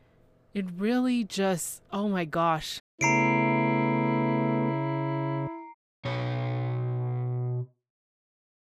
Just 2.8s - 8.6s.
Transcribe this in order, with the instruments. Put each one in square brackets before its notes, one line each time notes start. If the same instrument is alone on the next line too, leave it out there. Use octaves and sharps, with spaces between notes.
[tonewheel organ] C#3 [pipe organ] A3 B3 [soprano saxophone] E4 [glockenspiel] A#5 C7 D7
[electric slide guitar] B2 C#5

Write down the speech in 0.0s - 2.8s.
it really just, oh my gosh,